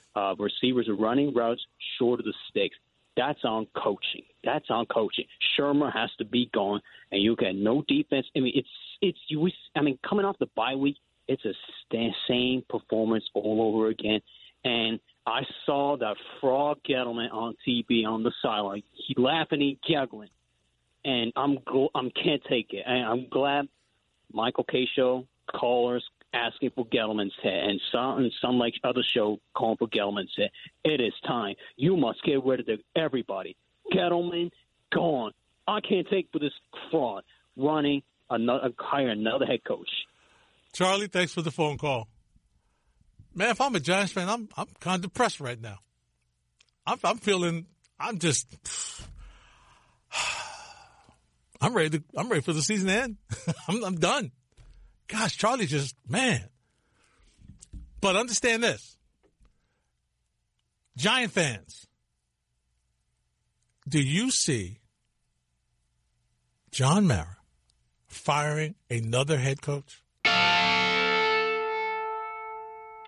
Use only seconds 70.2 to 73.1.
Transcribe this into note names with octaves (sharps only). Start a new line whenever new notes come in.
A4 F5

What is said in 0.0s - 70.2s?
uh, receivers are running routes short of the sticks. That's on coaching. That's on coaching. Shurmur has to be gone, and you get no defense. I mean, it's it's you. I mean, coming off the bye week, it's a sta- same performance all over again. And I saw that frog Gettleman on TV on the sideline. He laughing, he giggling, and I'm gl- I'm can't take it. And I'm glad Michael Kay Show callers asking for Gettleman's head, and some and some like other show calling for Gettleman's head. It is time. You must get rid of the, everybody. Gettleman gone. I can't take for this fraud running another hire another head coach. Charlie, thanks for the phone call. Man, if I'm a Giants fan, I'm I'm kind of depressed right now. I'm I'm feeling I'm just I'm ready to I'm ready for the season to end. I'm I'm done. Gosh, Charlie just man. But understand this. Giant fans, do you see John Mara firing another head coach